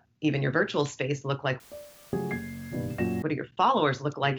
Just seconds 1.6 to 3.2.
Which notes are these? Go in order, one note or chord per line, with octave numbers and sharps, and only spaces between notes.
D5
C#3 F3 F#3 A3 G4 G#4
F#1 G#6 C7
F#1 B1 G2 B2 D#3
F#2 A#2 F#3 F4 A#6 E7